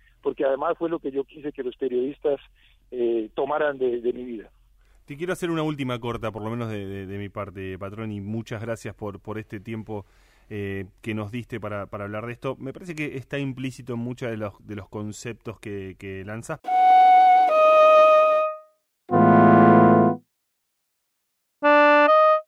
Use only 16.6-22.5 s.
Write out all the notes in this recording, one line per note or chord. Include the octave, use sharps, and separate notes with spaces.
F#5
D#5
A2 E3 G#3 A3 B3 F4
D4
D#5